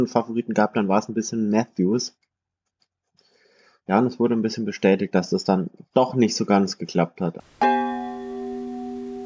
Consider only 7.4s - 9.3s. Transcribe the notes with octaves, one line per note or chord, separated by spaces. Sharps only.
B3 G4 C5 F#5 G#5